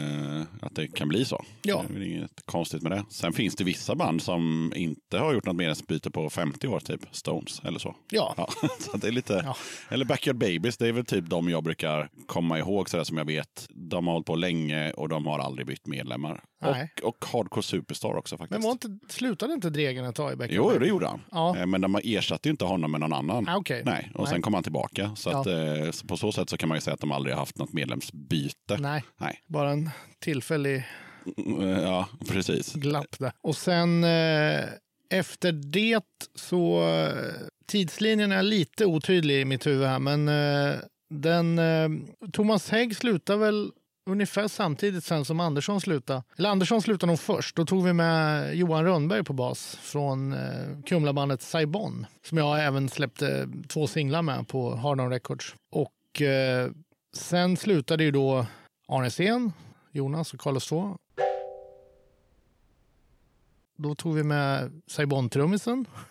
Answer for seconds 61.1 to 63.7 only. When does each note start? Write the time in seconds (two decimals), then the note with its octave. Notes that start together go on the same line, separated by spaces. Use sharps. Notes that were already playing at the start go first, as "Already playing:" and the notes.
61.18 G4 B4 C5 D5 F#5 G5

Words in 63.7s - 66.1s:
Då tog vi med Saibon-trummisen.